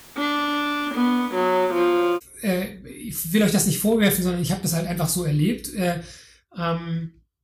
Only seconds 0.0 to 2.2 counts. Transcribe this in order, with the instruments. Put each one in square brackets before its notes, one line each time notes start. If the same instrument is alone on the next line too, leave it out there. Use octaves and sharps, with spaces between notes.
[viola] D4
B3
F#3
F3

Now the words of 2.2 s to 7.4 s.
äh, ich will euch das nicht vorwerfen, sondern ich habe das halt einfach so erlebt. Äh, ähm,